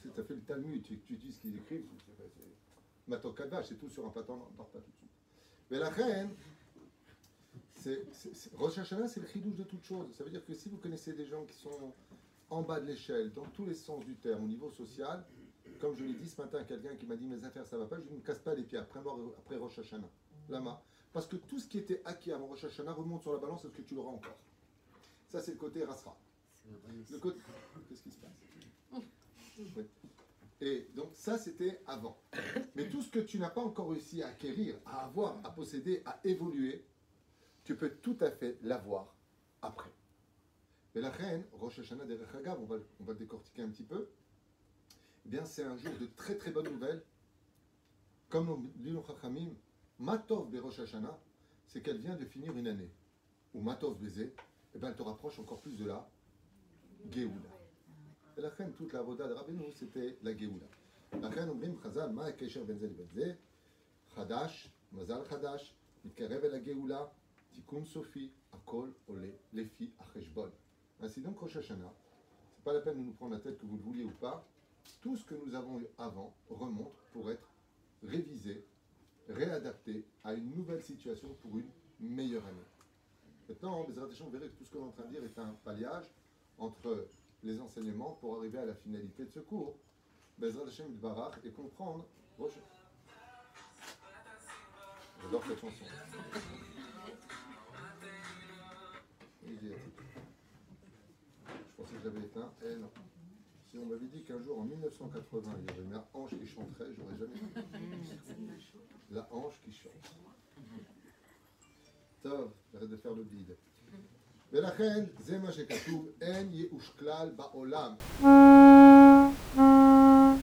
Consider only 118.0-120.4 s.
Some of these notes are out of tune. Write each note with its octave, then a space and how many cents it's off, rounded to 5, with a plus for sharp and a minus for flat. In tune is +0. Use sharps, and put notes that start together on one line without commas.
C#4 +0
C#4 -45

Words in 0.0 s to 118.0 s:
Tu as fait le Talmud, tu étudies ce qu'ils écrivent. c'est- c'est- tout sur un patin, on part pas tout de suite. Mais la reine, Rosh Hashanah, c'est le chidouche de toute chose. Ça veut dire que si vous connaissez des gens qui sont en bas de l'échelle, dans tous les sens du terme, au niveau social, comme je l'ai dit ce matin à quelqu'un qui m'a dit mes affaires ça va pas, je ne me casse pas les pieds après, mort- après Rosh Hashanah. Lama. Parce que tout ce qui était acquis avant Rosh Hashanah remonte sur la balance, est-ce que tu l'auras encore? Ça, c'est le côté Rasra. Le côté... Qu'est-ce qui se passe? Oui. Et donc, ça, c'était avant. Mais tout ce que tu n'as pas encore réussi à acquérir, à avoir, à posséder, à évoluer, tu peux tout à fait l'avoir après. Mais la reine, Rosh Hashanah on va, on va le décortiquer un petit peu, eh bien, c'est un jour de très très bonnes nouvelles. Comme nous dit le Chachamim, Matov be Rosh Hashanah, c'est qu'elle vient de finir une année. Ou Matov Beze, eh bien, elle te rapproche encore plus de la Géoula. Et la reine, toute la voda de Rabbeinu, c'était la Géoula. לכן אומרים חז"ל, מה הקשר בין זה לבין זה? חדש, מזל חדש, מתקרב אל הגאולה, תיקון סופי, הכל עולה לפי החשבון. Ainsi donc, Rosh Hashanah, c'est pas la peine de nous prendre la tête que vous le vouliez ou pas, tout ce que nous avons eu avant remonte pour être révisé, réadapté à une nouvelle situation pour une meilleure année. Maintenant, vous verrez que tout ce qu'on est en train de dire est un palliage entre les enseignements pour arriver à la finalité de ce cours, Bezrat Hashem Barach, et comprendre J'adore cette chanson. Je pensais que je l'avais éteint. Eh non. Si on m'avait dit qu'un jour en 1980 il y avait une hanche qui chanterait, j'aurais jamais cru. La hanche qui chante. טוב, j'arrête de faire le vide. ולכן זה מה שכתוב, אין ייאוש כלל בעולם.